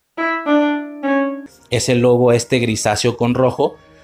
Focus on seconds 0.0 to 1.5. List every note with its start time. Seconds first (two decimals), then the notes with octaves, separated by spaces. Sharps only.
0.18 E4
0.46 D4
1.03 C#4